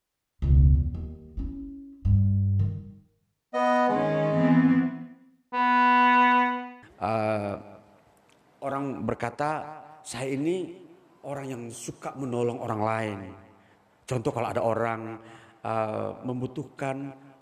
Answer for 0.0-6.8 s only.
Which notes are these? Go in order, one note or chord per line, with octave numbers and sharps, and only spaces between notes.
E1 C#2
E2
D#2
C#4 E4
G2
D#3
B3 D#5
D#3 G#3 C#4
E3 B3 C4
B3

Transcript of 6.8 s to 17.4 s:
uh, orang berkata saya ini orang yang suka menolong orang lain. Contoh kalau ada orang uh, membutuhkan